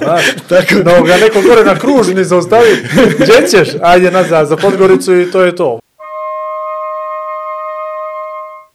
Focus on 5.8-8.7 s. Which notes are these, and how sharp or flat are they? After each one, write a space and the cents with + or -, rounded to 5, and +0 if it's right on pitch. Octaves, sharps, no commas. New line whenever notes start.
D#5 +0 C6 +30